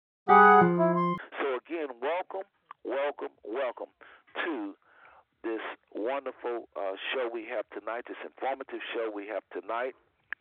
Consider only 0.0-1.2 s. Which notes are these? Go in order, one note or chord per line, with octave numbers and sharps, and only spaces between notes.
G3 G4 G#4 F#5
F3
E4
C6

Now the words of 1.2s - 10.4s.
So, again, welcome, welcome, welcome to this wonderful uh, show we have tonight, this informative show we have tonight.